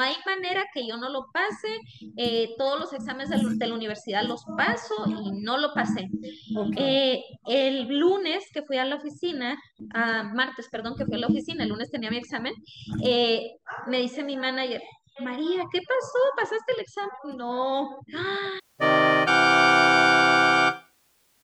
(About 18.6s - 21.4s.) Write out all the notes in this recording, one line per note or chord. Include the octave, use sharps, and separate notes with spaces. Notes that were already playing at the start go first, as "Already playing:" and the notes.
C3 D#3 D5 D#5
C3 E3 F#5 D6 F6 G6